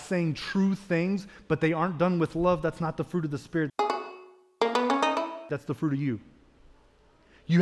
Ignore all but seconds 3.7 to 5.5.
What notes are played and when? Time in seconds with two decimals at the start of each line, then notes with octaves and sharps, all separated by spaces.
3.79 G#4
3.90 F#4
4.61 A#3
4.75 B3
4.90 C#4
5.02 D#4
5.17 E4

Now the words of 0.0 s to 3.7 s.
saying true things, but they aren't done with love, that's not the fruit of the Spirit,